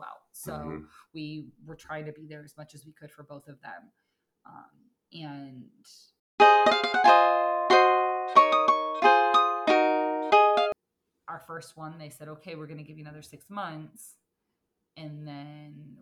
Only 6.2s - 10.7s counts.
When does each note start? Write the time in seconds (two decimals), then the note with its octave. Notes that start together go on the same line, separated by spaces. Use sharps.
6.40 G#4 C5 D#5
6.66 D#5
6.71 F5
6.84 F5
6.94 F#5
7.04 F4 C5 D#5 G#5
7.70 F#4 C5 D#5 C6
8.35 D#4 A#4 C#5 C#6
8.52 D#6
8.68 C#6
9.02 F4 G#4 C5
9.34 D#6
9.67 D#4 F#4 A#4
10.32 G#4 D#5
10.57 F5